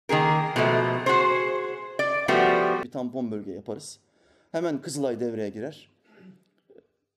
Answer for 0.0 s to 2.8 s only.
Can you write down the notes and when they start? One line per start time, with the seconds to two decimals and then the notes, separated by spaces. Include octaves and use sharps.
0.09 D#3 A#3 G#4 A#4
0.56 B2 F3 G#3 A3
1.06 F#4 G#4 C5
1.99 D5
2.28 F3 G3 A3 B3 F#4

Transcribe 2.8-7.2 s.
bir tampon bölge yaparız. Hemen Kızılay devreye girer.